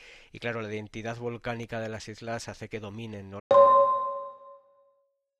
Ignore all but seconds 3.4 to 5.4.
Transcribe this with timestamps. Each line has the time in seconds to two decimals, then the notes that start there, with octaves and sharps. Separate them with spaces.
3.51 C#5 C6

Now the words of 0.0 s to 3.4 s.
Y claro, la identidad volcánica de las islas hace que dominen, ¿no?